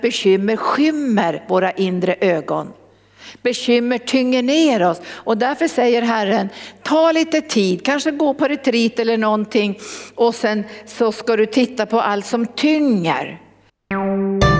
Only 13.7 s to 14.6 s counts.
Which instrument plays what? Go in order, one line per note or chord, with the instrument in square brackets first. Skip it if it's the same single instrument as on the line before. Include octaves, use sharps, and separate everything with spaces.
[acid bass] G3
[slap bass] B1 D3 E3 [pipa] D5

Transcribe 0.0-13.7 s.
bekymmer skymmer våra inre ögon. Bekymmer tynger ner oss och därför säger Herren, ta lite tid, kanske gå på retreat eller någonting och sen så ska du titta på allt som tynger.